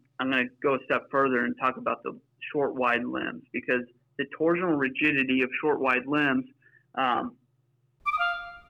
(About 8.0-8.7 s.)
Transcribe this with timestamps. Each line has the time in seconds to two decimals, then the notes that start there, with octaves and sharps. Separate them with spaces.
8.06 D6
8.12 D#6
8.19 F5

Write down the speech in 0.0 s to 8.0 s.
I'm going to go a step further and talk about the short wide limbs because the torsional rigidity of short wide limbs um,